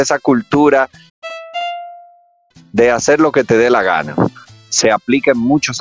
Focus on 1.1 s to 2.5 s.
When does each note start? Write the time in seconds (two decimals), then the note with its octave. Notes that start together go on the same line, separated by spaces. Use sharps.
1.23 E5
1.54 F5